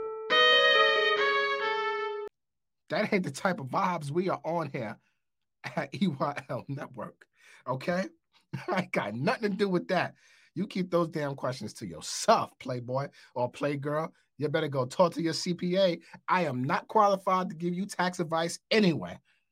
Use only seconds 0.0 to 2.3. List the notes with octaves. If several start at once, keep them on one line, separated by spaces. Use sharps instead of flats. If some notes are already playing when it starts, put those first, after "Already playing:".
Already playing: A4
B4 D#5
C#5
A4
G#4
G#4 C#5
A4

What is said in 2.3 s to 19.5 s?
That ain't the type of vibes we are on here at EYL Network. Okay? I got nothing to do with that. You keep those damn questions to yourself, playboy or playgirl. You better go talk to your CPA. I am not qualified to give you tax advice anyway.